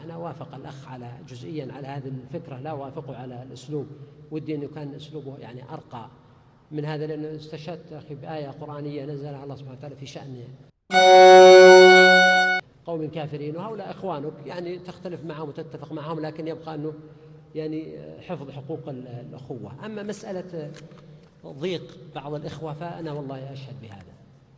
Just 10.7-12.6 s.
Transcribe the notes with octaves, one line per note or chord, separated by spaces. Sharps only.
F#3 F#5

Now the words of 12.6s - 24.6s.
قوم كافرين وهؤلاء إخوانك يعني تختلف معهم وتتفق معهم لكن يبقى أنه يعني آه، حفظ حقوق الأخوة. أما مسألة ضيق بعض الإخوة فأنا والله أشهد بهذا.